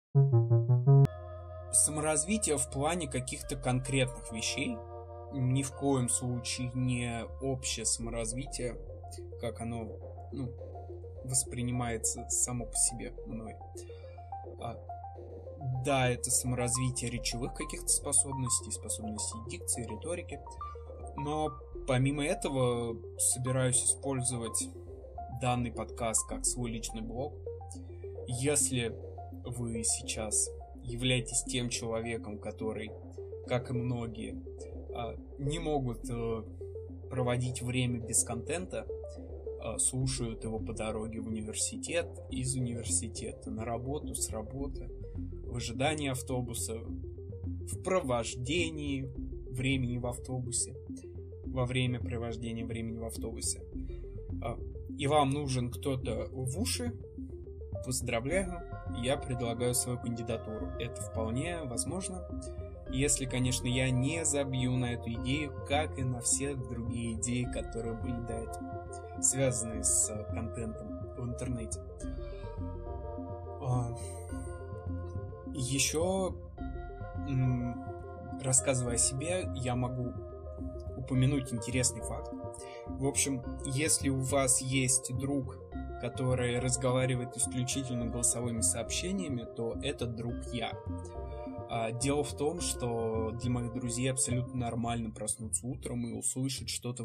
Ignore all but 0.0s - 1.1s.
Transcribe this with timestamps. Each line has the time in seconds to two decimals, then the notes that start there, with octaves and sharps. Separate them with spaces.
0.15 C#3
0.32 A#2
0.50 A#2
0.68 B2
0.86 C#3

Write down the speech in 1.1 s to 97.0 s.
саморазвитие в плане каких-то конкретных вещей, ни в коем случае не общее саморазвитие, как оно ну, воспринимается само по себе мной. А, да, это саморазвитие речевых каких-то способностей, способностей дикции, риторики. Но помимо этого собираюсь использовать данный подкаст как свой личный блог. Если вы сейчас являетесь тем человеком, который, как и многие, а, не могут э, проводить время без контента, слушают его по дороге в университет, из университета, на работу, с работы, в ожидании автобуса, в провождении времени в автобусе, во время провождения времени в автобусе. А, и вам нужен кто-то в уши, поздравляю, я предлагаю свою кандидатуру. Это вполне возможно, если, конечно, я не забью на эту идею, как и на все другие идеи, которые были до этого связанные с э, контентом в интернете. А, Еще, рассказывая о себе, я могу упомянуть интересный факт. В общем, если у вас есть друг, который разговаривает исключительно голосовыми сообщениями, то этот друг я. А, дело в том, что для моих друзей абсолютно нормально проснуться утром и услышать что-то